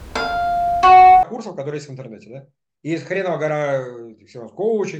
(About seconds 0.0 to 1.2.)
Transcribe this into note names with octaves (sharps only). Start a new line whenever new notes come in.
F5
F#4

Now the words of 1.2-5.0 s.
курсов, которые есть в интернете, да? И есть хреновая гора э, коучей,